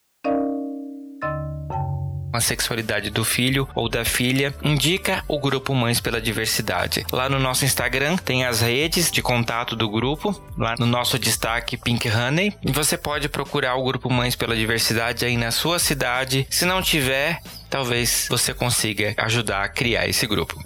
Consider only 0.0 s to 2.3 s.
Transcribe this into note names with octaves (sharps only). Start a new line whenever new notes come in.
C#4 D#4 A#4 D5 D#5 F5
D#2 D3 D#5 C6 E6 A6
F#2 C#3 G5 A5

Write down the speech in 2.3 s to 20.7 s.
a sexualidade do filho ou da filha, indica o grupo Mães pela Diversidade. Lá no nosso Instagram tem as redes de contato do grupo, lá no nosso destaque Pink Honey, e você pode procurar o grupo Mães pela Diversidade aí na sua cidade. Se não tiver, talvez você consiga ajudar a criar esse grupo.